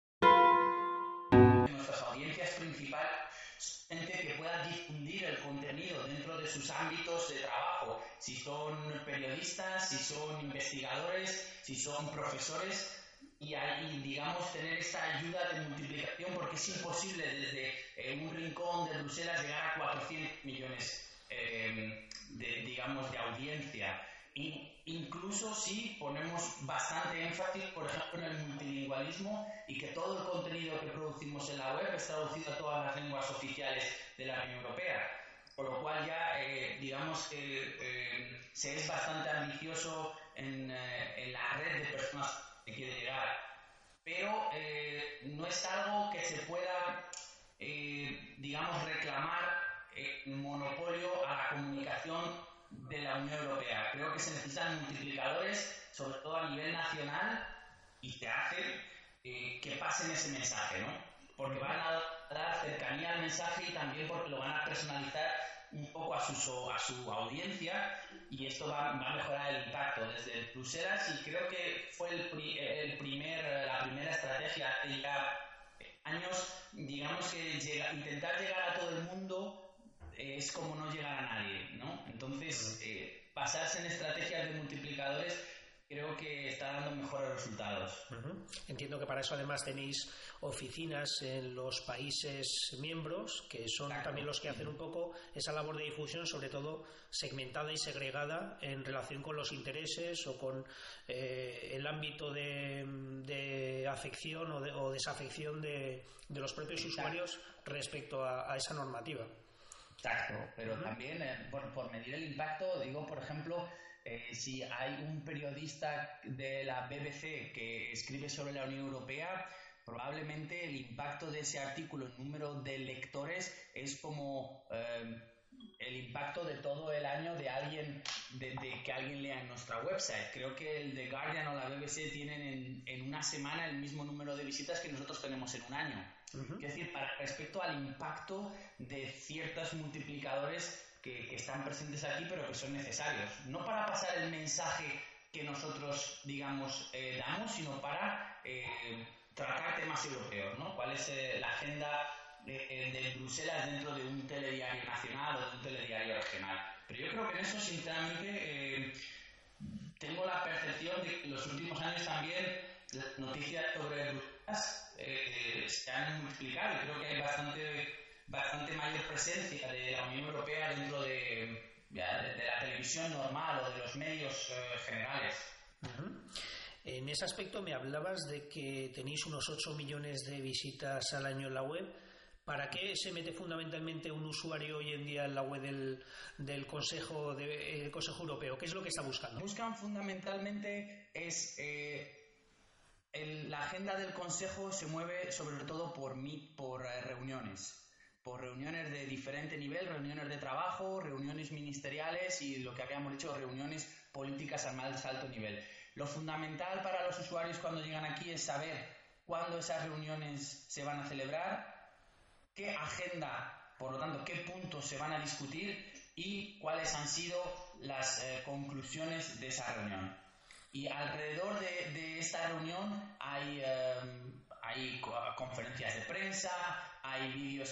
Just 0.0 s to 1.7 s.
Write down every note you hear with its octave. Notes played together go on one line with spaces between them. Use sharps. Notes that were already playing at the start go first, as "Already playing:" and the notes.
F4 B4 F5
G#2 B2 B3 C#4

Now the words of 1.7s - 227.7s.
nuestras audiencias principales gente que pueda difundir el contenido dentro de sus ámbitos de trabajo. Si son periodistas, si son investigadores, si son profesores, y, ahí, digamos, tener esta ayuda de multiplicación porque es imposible desde eh, un rincón de Bruselas llegar a 400 millones eh, de, digamos, de audiencia. incluso si ponemos bastante énfasis, por ejemplo, en el multilingüismo y que todo el contenido que producimos en la web es traducido a todas las lenguas oficiales de la Unión Europea. Por lo cual ya, eh, digamos que eh, se es bastante ambicioso en, eh, en, la red de personas que quiere llegar. Pero no es algo que se pueda, digamos, reclamar monopolio a la comunicación de la Unión Europea. Creo que se necesitan multiplicadores, sobre todo a nivel nacional, y se hace que pasen ese mensaje, ¿no? Porque van a dar cercanía al mensaje y también porque lo van a personalizar un poco a su, a su audiencia y esto va, a mejorar el impacto desde Bruselas y creo que fue el, el primer, la primera estrategia hace ya años, digamos que intentar llegar a todo el mundo es como no llegar a nadie, ¿no? Entonces, eh, basarse en estrategias de multiplicadores creo que está dando mejores resultados. Entiendo que para eso además tenéis oficinas en los países miembros, que son también los que hacen un poco esa labor de difusión, sobre todo segmentada y segregada en relación con los intereses o con eh, el ámbito de, afección o, desafección de, los propios usuarios respecto a, esa normativa. Exacto, pero también eh, por medir el impacto, digo, por ejemplo, eh, si hay un periodista de la BBC que escribe sobre la Unión Europea, probablemente el impacto de ese artículo en número de lectores es como eh, el impacto de todo el año de alguien de, que alguien lea en nuestra website. Creo que el The Guardian o la BBC tienen en, en una semana el mismo número de visitas que nosotros tenemos en un año. Es decir, para, respecto al impacto de ciertos multiplicadores que, están presentes aquí, pero que son necesarios. No para pasar el mensaje que nosotros, digamos, eh, damos, sino para eh, tratar temas europeos, ¿no? ¿Cuál es eh, la agenda de, Bruselas dentro de un telediario nacional o de un telediario regional? Pero yo creo que en eso, sinceramente, tengo la percepción de que en los últimos años también las noticias sobre Bruselas se han multiplicado y creo que hay bastante bastante mayor presencia de la Unión Europea dentro de, la televisión normal o de los medios eh, generales. En ese aspecto me hablabas de que tenéis unos 8 millones de visitas al año en la web. ¿Para qué se mete fundamentalmente un usuario hoy en día en la web del, Consejo, de, Consejo Europeo? ¿Qué es lo que está buscando? Buscan fundamentalmente es eh, la agenda del Consejo se mueve sobre todo por, por eh, reuniones por reuniones de diferente nivel, reuniones de trabajo, reuniones ministeriales y lo que habíamos dicho, reuniones políticas al más alto nivel. Lo fundamental para los usuarios cuando llegan aquí es saber cuándo esas reuniones se van a celebrar, qué agenda, por lo tanto, qué puntos se van a discutir y cuáles han sido las eh, conclusiones de esa reunión. Y alrededor de, esta reunión hay eh, hay conferencias de prensa, hay vídeos